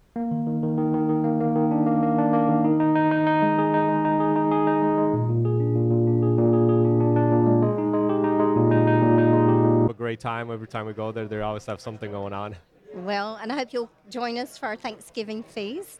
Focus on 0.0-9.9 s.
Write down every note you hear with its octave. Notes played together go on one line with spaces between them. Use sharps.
A#3
D#3
D#3
D#3
D#3
D#3
D#3
A#3
A#3
D#3
D4
A#3
A#3
D4
A#3
D#3
D#4
D#4
D#4
D#4
D#4
G#3
G#4
D#4
G#3
D#4
G#4
D#4
G#4
D#4
G#3
G#3
A#2
A#2
G#4
D4
A#2
A#2
D4
G#4
A#2
G#4
G#4
D4
D4
D4
A#2
G#3
G#3
D#4
G#3
G4
D#4
G#3
A#2
D#4
D#4
A#2
D#4
G#3
G4
A#2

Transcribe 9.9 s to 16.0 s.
a great time every time we go there. They always have something going on. Well, and I hope you'll join us for our Thanksgiving feast.